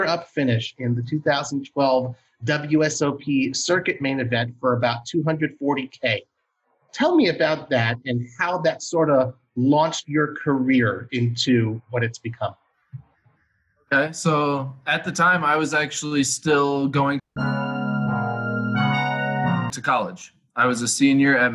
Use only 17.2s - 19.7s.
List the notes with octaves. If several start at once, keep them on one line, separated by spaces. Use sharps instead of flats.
C#3 G#3 B3 F6
A#2 G#3 B3
C#3 G#3 B3 F#5
A#5
A#2 F3 A#3 A#5